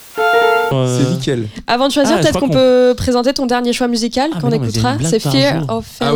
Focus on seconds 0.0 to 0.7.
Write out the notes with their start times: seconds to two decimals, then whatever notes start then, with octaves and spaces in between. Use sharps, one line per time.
0.18 A4 F5
0.33 A#4
0.42 A4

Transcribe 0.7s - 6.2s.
euh, c'est nickel. Avant de choisir, Ah, je peut-être crois qu'on qu'on- peut présenter ton dernier choix musical Ah, qu'on mais non, mais il y a écoutera. blague C'est par Fear jour. of Ah Failure.